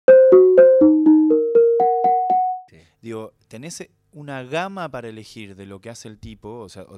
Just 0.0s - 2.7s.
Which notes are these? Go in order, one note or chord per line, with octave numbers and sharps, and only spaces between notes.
C5
F#4
C5
D#4
D#4
A#4
A#4
F#5
F#5
F#5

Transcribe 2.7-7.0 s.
Sí. Digo, tenés una gama para elegir de lo que hace el tipo, o sea, o